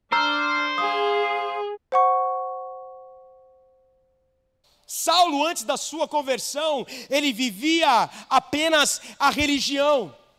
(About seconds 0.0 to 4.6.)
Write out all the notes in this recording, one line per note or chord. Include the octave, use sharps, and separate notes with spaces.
D4 C5 A#5 E6 F6
G#4 F5 D#6
C5 F#5 C#6